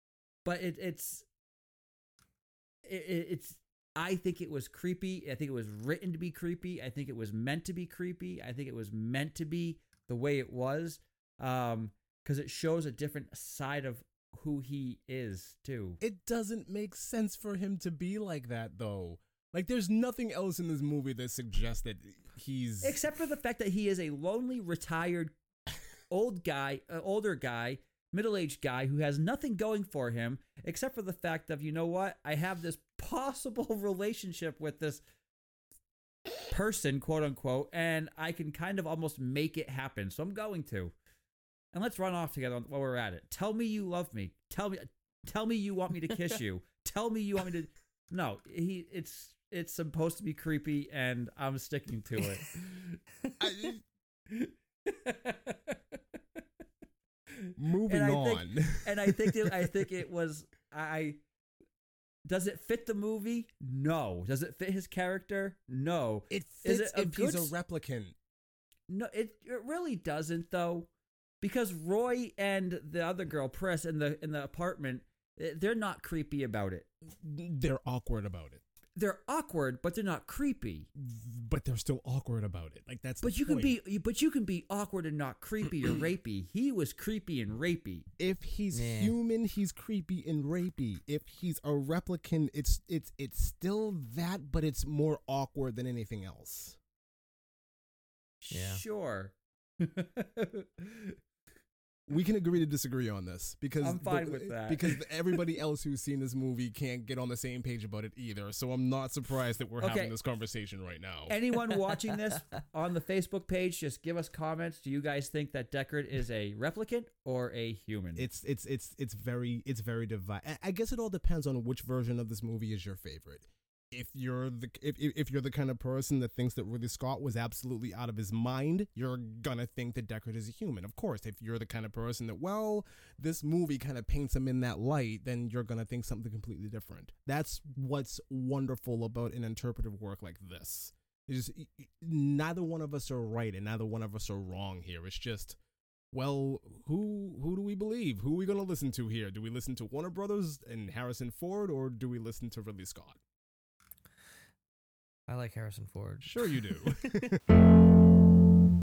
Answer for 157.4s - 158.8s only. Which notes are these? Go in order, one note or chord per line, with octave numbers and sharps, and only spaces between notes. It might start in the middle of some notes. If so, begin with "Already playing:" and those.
F2 A3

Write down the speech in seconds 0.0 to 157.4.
but it it's it, it- it's i think it was creepy. I think it was written to be creepy. I think it was meant to be creepy. I think it was meant to be the way it was um because it shows a different side of who he is too It doesn't make sense for him to be like that though. Like there's nothing else in this movie that suggests that he's except for the fact that he is a lonely retired old guy uh, older guy middle-aged guy who has nothing going for him except for the fact of you know what i have this possible relationship with this person quote unquote and i can kind of almost make it happen. So i'm going to. And let's run off together while we're at it. Tell me you love me. Tell me tell me you want me to kiss you. Tell me you want me to no he it's it's supposed to be creepy and i'm sticking to it. I- moving And I on. think- and I think it, I think it was I. Does it fit the movie? No. Does it fit his character? No. it fits it a if he's good a s- replicant. No, it it really doesn't though, because Roy and the other girl, Pris, in the in the apartment, eh, they're not creepy about it. They're awkward about it, They're awkward, but they're not creepy. but they're still awkward about it. Like that's. But the you can be, but you can be awkward and not creepy or rapey. He was creepy and rapey. If he's Yeah. human, he's creepy and rapey. If he's a replicant, it's it's it's still that, but it's more awkward than anything else. Yeah. Sure. We can agree to disagree on this because I'm fine the- with that. Because everybody else who's seen this movie can't get on the same page about it either. So I'm not surprised that we're Okay. having this conversation right now. Anyone watching this on the Facebook page, just give us comments. Do you guys think that Deckard is a replicant or a human? it's it's it's it's very it's very divided. I guess it all depends on which version of this movie is your favorite. If you're the if if you're the kind of person that thinks that Ridley Scott was absolutely out of his mind, you're gonna think that Deckard is a human. Of course, if you're the kind of person that well, this movie kind of paints him in that light, then you're gonna think something completely different. That's what's wonderful about an interpretive work like this. Is neither one of us are right and neither one of us are wrong here. It's just well, who who do we believe? Who are we going to listen to here? Do we listen to Warner Brothers and Harrison Ford, or do we listen to Ridley Scott? I like Harrison Ford. Sure, you do.